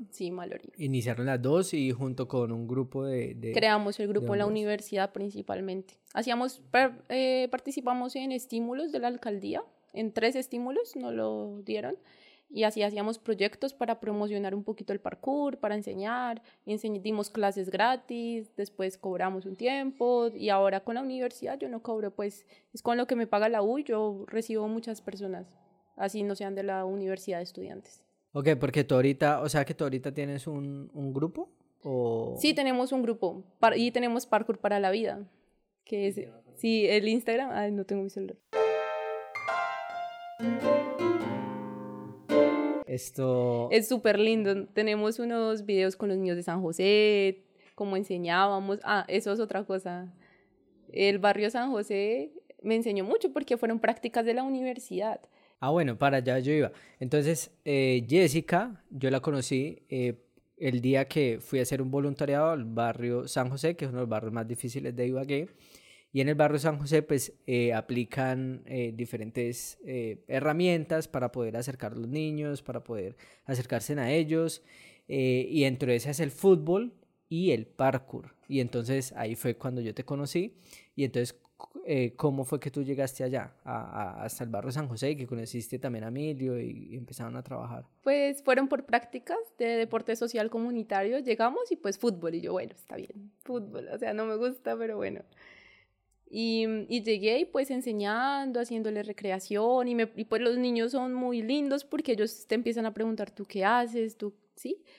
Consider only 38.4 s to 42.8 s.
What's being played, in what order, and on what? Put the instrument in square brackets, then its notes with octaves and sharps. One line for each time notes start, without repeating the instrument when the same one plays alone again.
[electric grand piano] A4 C5 D#5 G5
D6 C7
E5 F5 G5 A#5 C6 F6
F5
[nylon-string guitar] A#3 C4
C4 D4 F#4 G4 C5
E4 F4
G#2 C3
D4 D#4 F4 G#4 A4 C5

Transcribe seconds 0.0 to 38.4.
Sí, Mallory. Iniciaron las dos y junto con un grupo de... Creamos el grupo en la universidad principalmente. Hacíamos, eh, participamos en estímulos de la alcaldía, en tres estímulos nos lo dieron. Y así hacíamos proyectos para promocionar un poquito el parkour, para enseñar, dimos clases gratis, después cobramos un tiempo. Y ahora con la universidad yo no cobro, pues es con lo que me paga la U, yo recibo muchas personas, así no sean de la universidad de estudiantes. Ok, porque tú ahorita, o sea que tú ahorita tienes un, un grupo o... Sí, tenemos un grupo y tenemos parkour para la vida que es, sí, el Instagram, ay, no tengo mi celular.